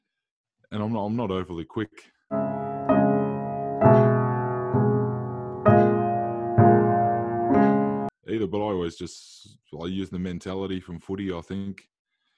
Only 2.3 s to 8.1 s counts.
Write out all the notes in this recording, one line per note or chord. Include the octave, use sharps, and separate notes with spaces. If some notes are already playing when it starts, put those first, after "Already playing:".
Already playing: C#3 G#3 E5
C#3 G#3 D#5
B2 G#3 E5
B2 G#3
A#2 G#3 D#5
A#2 G#3
C#3 G#3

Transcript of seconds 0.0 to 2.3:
and I'm not I'm not overly quick